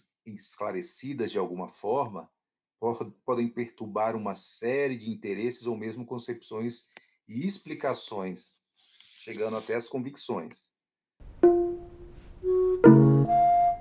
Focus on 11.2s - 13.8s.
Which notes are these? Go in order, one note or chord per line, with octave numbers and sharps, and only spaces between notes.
F4
F#4
C#3 A3 E4 A#4
F5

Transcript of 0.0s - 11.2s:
esclarecidas de alguma forma, podem perturbar uma série de interesses ou mesmo concepções e explicações, chegando até as convicções.